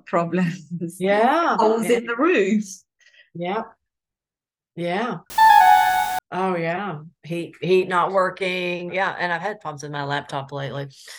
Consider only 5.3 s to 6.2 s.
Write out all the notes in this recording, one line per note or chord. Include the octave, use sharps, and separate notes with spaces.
A5
G#5
F#5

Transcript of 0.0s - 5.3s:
problems, Yeah. holes Yeah. in the roof. Yeah. Yeah.